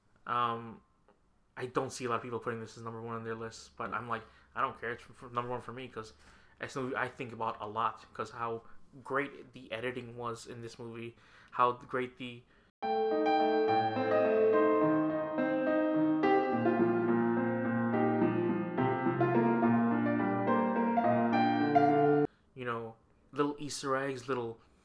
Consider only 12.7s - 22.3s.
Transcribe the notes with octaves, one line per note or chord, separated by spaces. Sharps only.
A3 G5
D#4
G5
A3
A2 G5
C4
D#5
A3
D#4 C5
D#3
D#4
C4
D#4
D#3
C4 G4
A#2
F4
F3
A#2
C4
A#2
D#4 G4
F3
F3
C3 G4
F3
F4
A#3
A#2 F4
D4
D5
G3
A#3 C5
A#3
F5
A#2 D#5
D4 G5
D3
F5
D3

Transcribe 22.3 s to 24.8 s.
you know, little Easter eggs, little